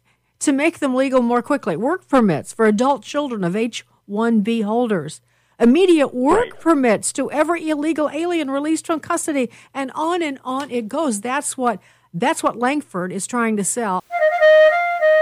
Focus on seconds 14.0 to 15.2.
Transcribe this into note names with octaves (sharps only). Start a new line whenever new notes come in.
F5
D#5
F5
D#5
F5
D#5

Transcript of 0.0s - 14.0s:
to make them legal more quickly. Work permits for adult children of H one B holders. Immediate work permits to every illegal alien released from custody, and on and on it goes. That's what that's what Lankford is trying to sell.